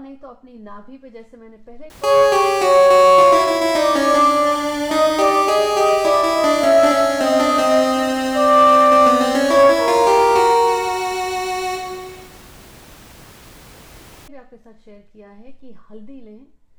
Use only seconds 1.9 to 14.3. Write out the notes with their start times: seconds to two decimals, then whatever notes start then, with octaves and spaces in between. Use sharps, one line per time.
2.03 G#4 C#5
2.32 G4
2.61 F#4 C#5
2.90 F#4
3.18 F4
3.32 E4
3.47 E4
3.62 E4
3.75 D#4 D5
3.95 C#4
4.14 D4
4.91 D#4 D#5
5.19 G4 D5
5.48 G#4 D#5
5.76 G4 D#5
6.05 E4 D5
6.24 E4
6.34 D#5
6.44 D4
6.62 C#4 E5
6.83 D4
6.91 C#4
7.20 C4 D#5
7.40 D4
7.59 C4
8.35 D5
8.92 C4
9.06 B3
9.21 C4
9.35 C#4
9.50 E4 C#5
9.69 E4
9.79 A#4
9.88 F4
10.07 G4
10.35 F#4